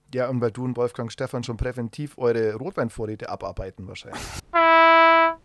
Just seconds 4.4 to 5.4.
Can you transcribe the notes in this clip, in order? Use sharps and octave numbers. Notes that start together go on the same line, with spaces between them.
E4